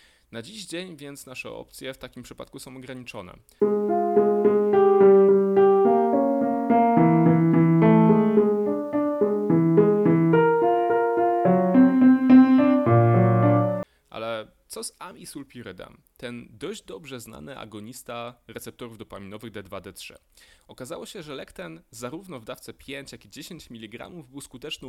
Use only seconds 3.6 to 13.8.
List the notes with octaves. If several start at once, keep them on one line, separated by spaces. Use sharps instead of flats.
G#3
F4
G#3
G#3
G4
G3
G3
G4
A#3
C#4
A#3
A#3
E3
E3
E3
A3
G#3
G#3
D4
D4
G#3
E3
G#3
E3
A#4
F4
A#4
F4
F#3
C4
C4
C4
D4
A#2
F#3
D4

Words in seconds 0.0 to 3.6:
Na dziś dzień więc nasze opcje w takim przypadku są ograniczone.